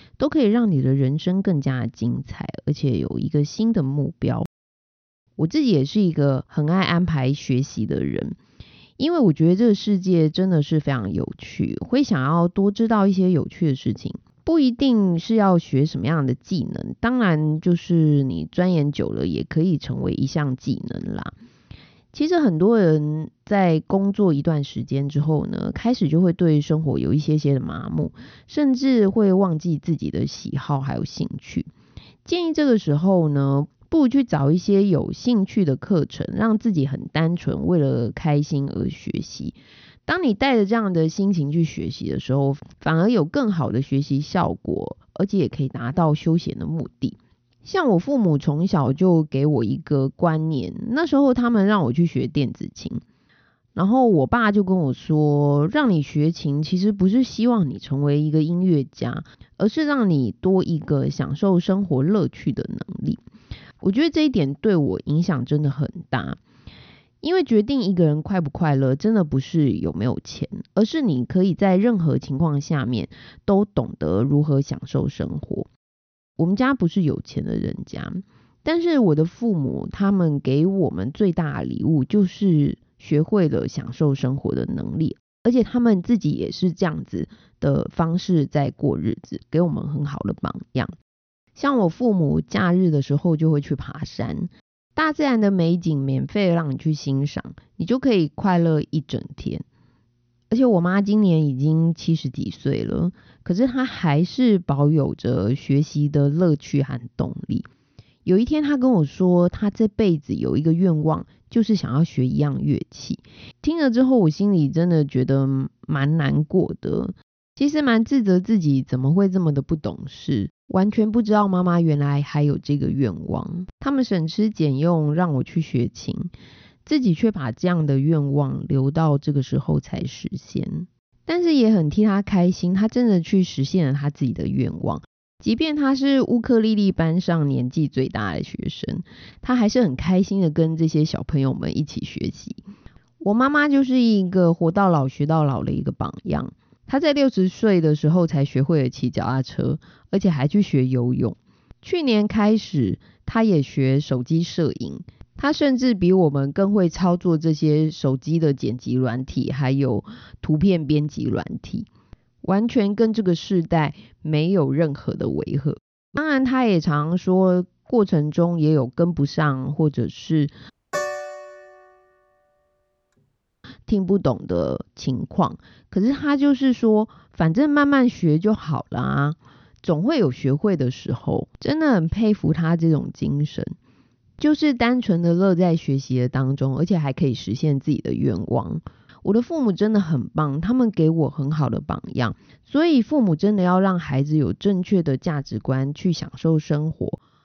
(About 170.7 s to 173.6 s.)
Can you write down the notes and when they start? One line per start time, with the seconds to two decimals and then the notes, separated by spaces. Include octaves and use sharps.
170.93 F#4 D5